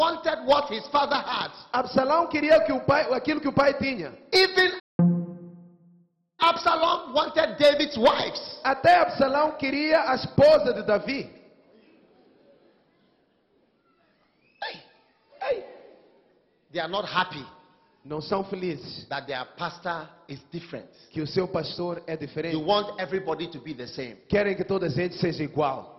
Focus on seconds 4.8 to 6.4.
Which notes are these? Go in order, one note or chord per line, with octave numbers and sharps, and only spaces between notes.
F3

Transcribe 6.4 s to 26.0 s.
Absalom wanted David's wives. Até Absalão queria a esposa de Davi. They are not happy Não são felizes that their pastor is different. que o seu pastor é You diferente. want everybody to be the same. Querem que toda a gente seja igual.